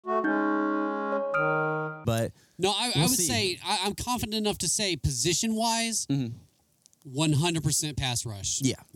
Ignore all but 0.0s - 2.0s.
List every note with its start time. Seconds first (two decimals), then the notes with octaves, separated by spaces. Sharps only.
0.06 A3 F#4
0.24 G#3 C#4 D#4 G6
1.12 C#5
1.34 D#3 D#6 F6 D7